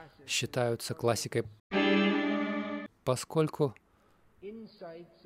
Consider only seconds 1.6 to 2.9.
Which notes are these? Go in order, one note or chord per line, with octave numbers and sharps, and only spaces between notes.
G3 D4 E4 G4 G#4 E6
G#3 D4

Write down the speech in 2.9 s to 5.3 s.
поскольку